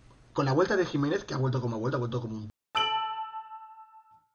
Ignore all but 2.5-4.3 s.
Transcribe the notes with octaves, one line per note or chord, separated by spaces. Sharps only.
A5 E6 D7 F#7